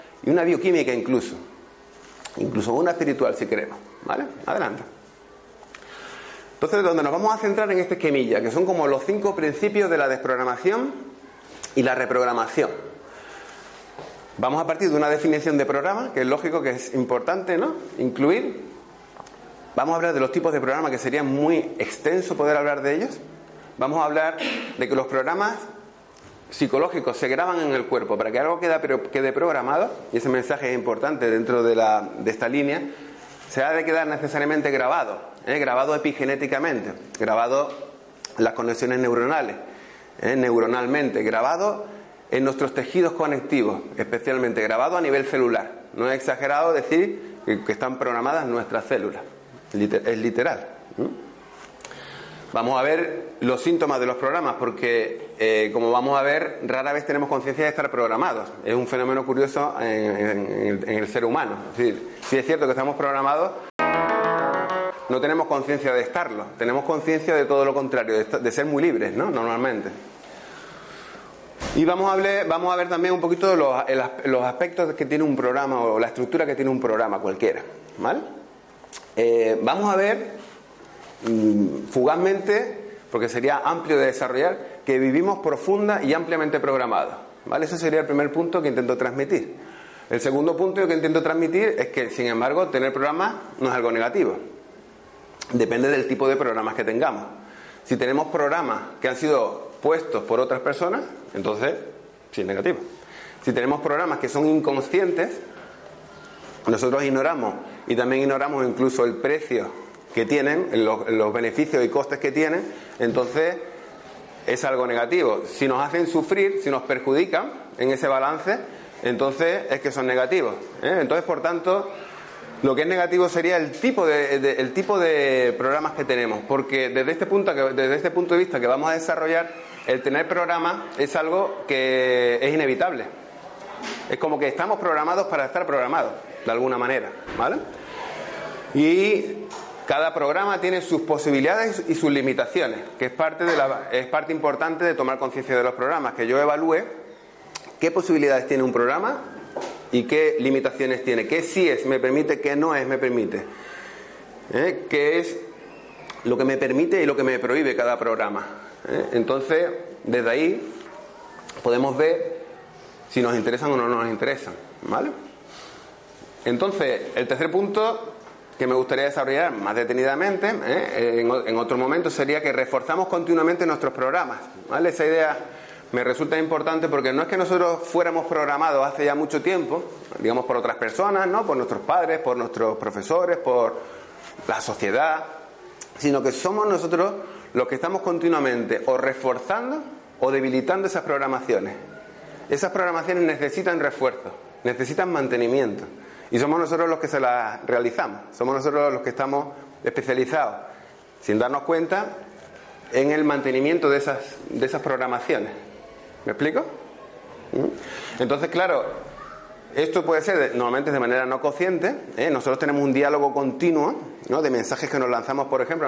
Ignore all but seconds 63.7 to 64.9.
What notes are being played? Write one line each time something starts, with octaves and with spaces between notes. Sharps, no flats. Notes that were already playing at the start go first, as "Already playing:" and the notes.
E2 D#4
E3
A3
E3
C#3
F#3
F#3